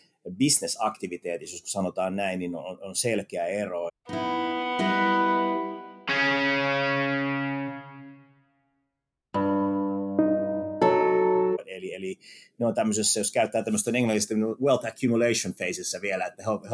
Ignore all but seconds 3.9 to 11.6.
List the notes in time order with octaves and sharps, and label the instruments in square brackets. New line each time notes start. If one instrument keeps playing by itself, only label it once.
[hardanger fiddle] B3 [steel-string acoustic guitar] D#4 E4
[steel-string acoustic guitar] G3 E4 D#5 [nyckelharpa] B4
[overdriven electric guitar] C#3 C#4
[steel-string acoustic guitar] G2
[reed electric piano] D#4
[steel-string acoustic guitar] F#3 A4